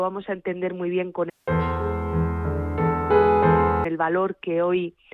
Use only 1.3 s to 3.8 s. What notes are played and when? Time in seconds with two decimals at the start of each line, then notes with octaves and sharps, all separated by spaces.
1.47 E2 A4 C5
1.80 G#3
2.13 E2
2.45 D3
2.78 E2 A4
3.10 G#3 G#4 B4
3.42 E2 A4 C5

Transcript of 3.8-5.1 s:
el valor que hoy